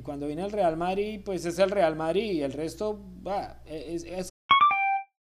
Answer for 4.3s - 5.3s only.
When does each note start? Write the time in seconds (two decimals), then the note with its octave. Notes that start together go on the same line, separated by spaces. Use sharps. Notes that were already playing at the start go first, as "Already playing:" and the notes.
4.51 C#6
4.61 D6
4.71 G5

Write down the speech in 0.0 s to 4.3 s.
Cuando viene el Real Madrid, pues es el Real Madrid y el resto, va, es,